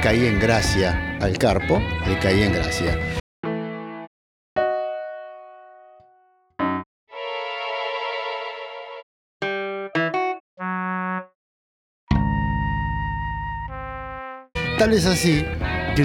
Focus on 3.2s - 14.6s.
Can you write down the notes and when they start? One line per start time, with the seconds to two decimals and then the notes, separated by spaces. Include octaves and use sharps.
3.43 E3 A3
4.56 F#4 D#5
6.59 F#2 D#4
7.13 A4 A#4 C#5 E5 F5 B5
9.42 G3
9.95 E3
10.14 F#4
10.59 F#3
12.11 G#1 C#2 A#5
13.69 C4